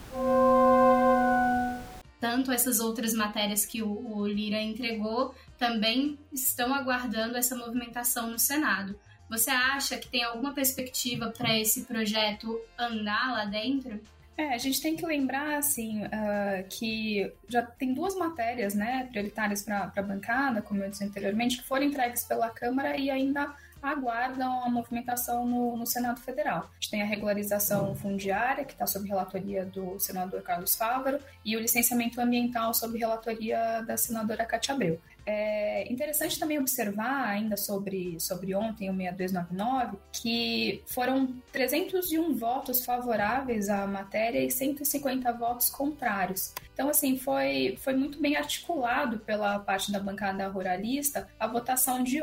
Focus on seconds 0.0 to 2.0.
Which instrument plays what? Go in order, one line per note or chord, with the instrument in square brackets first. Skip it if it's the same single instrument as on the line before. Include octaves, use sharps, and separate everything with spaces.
[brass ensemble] B3 F#5 [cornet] C5